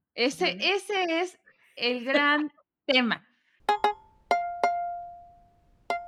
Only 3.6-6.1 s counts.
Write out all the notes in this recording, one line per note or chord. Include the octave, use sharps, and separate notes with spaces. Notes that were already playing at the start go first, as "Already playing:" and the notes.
G#4
G#4
F5
F5
F5